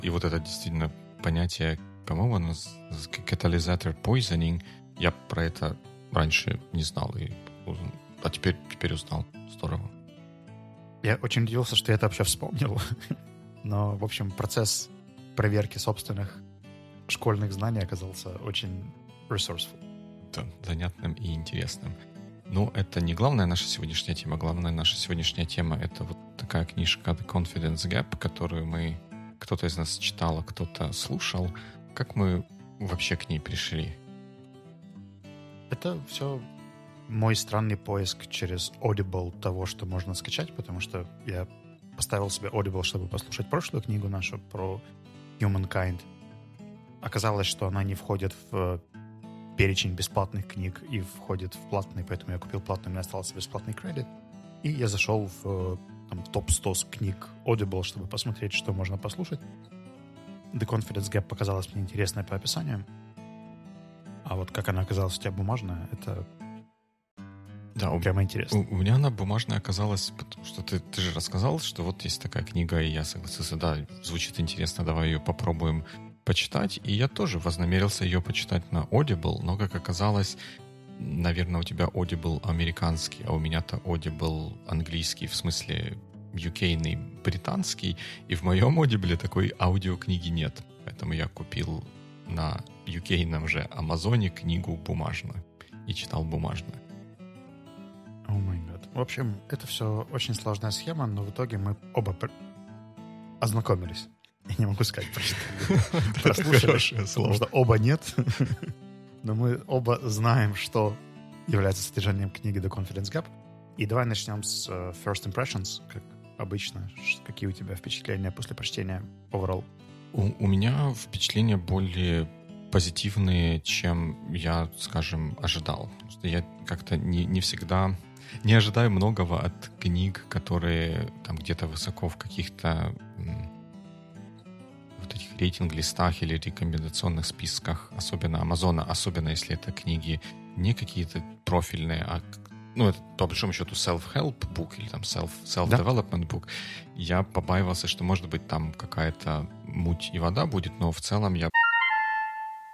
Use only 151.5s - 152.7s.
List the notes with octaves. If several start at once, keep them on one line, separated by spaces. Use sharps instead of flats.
A#5
F6
A#5
C6
A5